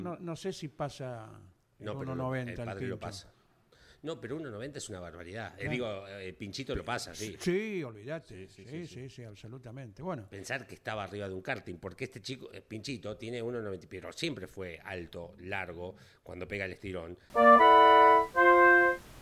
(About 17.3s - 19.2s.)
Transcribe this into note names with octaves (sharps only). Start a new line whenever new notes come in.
A#3 D5
E4 A4 D5 F#5 B5
F4 C5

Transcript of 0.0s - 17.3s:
no- no sé si pasa el No, pero 1.90 el el padre lo pasa. No, pero 1.90 es una barbaridad. Eh, digo, eh, Pinchito lo pasa, sí. Sí, olvídate. Sí sí sí, absolutamente. Bueno, Pensar que estaba arriba de un karting, porque este chico, eh, Pinchito, tiene 1.90, pero siempre fue alto, largo, cuando pega el estirón.